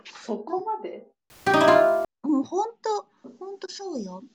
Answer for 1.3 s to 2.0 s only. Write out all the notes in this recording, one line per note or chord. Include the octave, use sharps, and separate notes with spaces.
G4
D#4
E4
F4